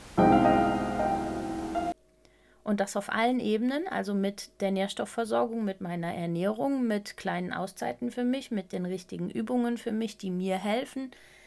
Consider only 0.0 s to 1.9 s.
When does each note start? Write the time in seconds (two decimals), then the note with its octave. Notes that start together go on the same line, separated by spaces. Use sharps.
0.18 C2 B2 G#3 C4 D#4 G5
0.32 F5
0.45 D#5 G5
0.99 D#5 G5
1.75 F5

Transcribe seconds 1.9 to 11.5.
und das auf allen Ebenen, also mit der Nährstoffversorgung, mit meiner Ernährung, mit kleinen Auszeiten für mich, mit den richtigen Übungen für mich, die mir helfen,